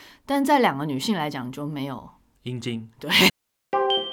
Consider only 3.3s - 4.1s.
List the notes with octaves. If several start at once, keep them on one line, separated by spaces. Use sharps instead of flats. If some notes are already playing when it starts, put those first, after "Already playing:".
G4 C5
G7